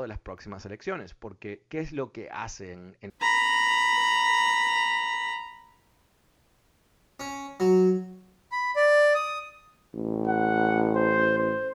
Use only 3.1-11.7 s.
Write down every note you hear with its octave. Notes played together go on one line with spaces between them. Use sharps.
A#5 B5
C#4
F#3
B5
D5
D#6
A1
F#5
C5
C5